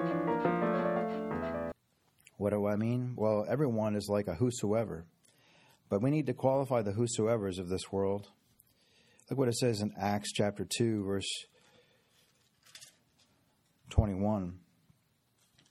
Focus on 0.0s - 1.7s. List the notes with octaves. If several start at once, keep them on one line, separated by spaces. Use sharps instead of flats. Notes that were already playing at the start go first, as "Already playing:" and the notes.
Already playing: E3 F3 C#5
D4
A#3 A#4
F3
A3 D5
C#5
A3
D5
A3 F5
D4
E2
E5
D5